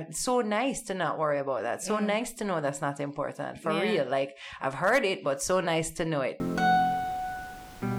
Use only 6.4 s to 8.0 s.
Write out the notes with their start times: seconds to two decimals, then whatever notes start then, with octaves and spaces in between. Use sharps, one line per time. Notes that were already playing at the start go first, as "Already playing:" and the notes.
Already playing: C3 F3 A3 C4 D#4
6.58 F#5
7.82 B2 G3